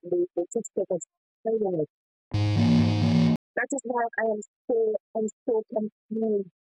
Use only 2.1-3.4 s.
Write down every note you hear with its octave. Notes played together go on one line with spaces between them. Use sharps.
G#2
E3 A#3
G#2
E3 A#3